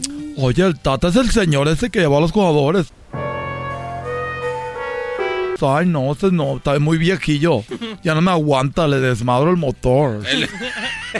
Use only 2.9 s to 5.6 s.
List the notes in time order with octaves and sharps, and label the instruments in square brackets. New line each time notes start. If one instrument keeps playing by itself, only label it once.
[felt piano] F1 D5 [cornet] C#5
[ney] F5
[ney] B4 [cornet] D#5
[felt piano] B4 [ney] A5
[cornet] C#4 [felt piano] A#4 [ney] B4
[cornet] E4 [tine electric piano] F#4 [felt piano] G4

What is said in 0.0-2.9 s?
Oye, el Tata es el señor ese que lleva a los jugadores.